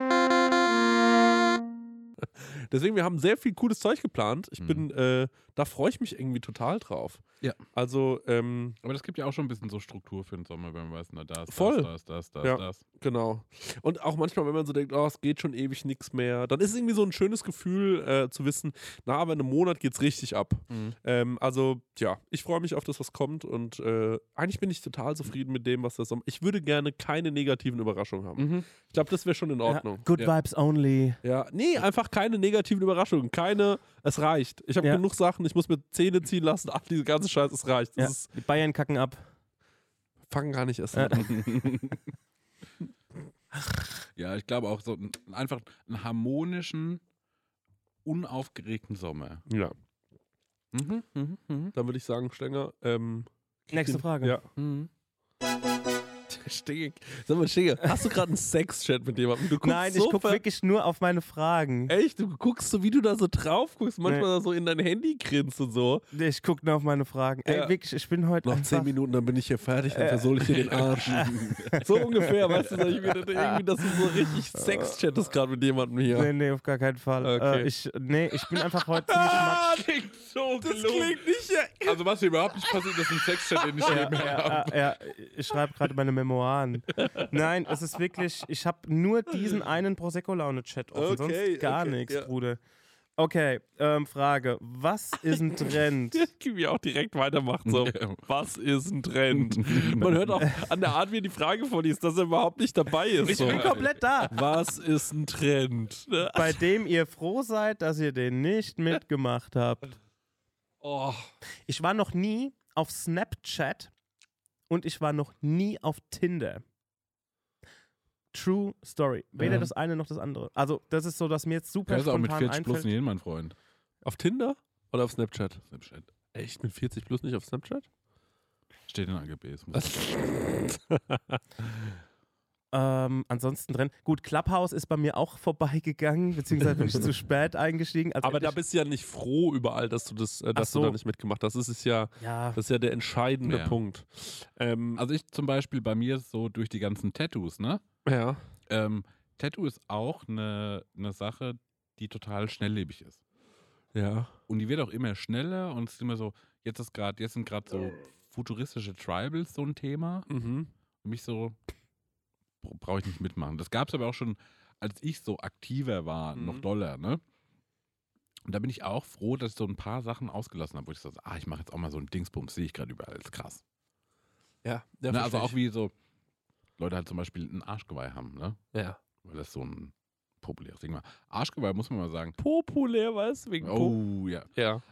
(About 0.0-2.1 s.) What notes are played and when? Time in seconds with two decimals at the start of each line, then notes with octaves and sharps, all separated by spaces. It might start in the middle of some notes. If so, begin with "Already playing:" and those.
Already playing: C4
0.11 F4
0.30 F4
0.51 F4
0.70 A#3